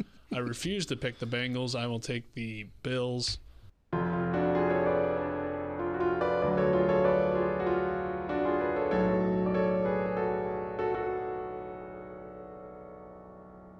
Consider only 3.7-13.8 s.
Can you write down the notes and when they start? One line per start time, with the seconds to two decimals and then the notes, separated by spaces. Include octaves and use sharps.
3.93 F1 F2 F3 F4
4.13 F4
4.33 D4 F#4
4.55 F4 G#4
4.70 A4 C#5
4.86 B4 D5
5.17 D4
5.79 F4
5.94 F#4
6.00 F4
6.21 B4 D5
6.42 D2 D3 F#3 B4 D5
6.57 A4 C#5
6.73 F4 G#4
6.89 A4 C#5
7.04 B4 D5
7.35 F4 G#4
7.60 F#4
7.66 F4
8.29 D4 F#4
8.45 F4 G#4
8.61 G#4 B4
8.76 A4 C#5
8.91 B1 A2 F#3 A4 C#5
9.46 D5
9.54 A4 C#5
9.85 G#4 B4
10.06 G#4
10.17 F#4 A4
10.79 F#4 A4
10.94 F#4 A4